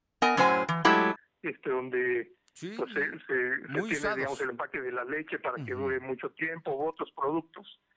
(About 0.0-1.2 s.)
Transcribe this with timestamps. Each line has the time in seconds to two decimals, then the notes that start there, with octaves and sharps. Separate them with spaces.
0.22 B3 A#4 D#5 G#5
0.37 F#2 A2 F#3 C5 G#5
0.69 E3
0.85 F#3 G#3 A3 E4 G4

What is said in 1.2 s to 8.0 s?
este, donde pues, se, tiene digamos, el empaque de la leche para que dure mucho tiempo, u otros productos